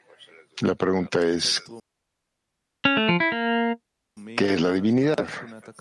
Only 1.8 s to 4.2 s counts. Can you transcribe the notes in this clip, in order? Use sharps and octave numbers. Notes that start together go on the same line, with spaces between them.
C#4
A3
F3
E4
A#3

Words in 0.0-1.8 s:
La pregunta es,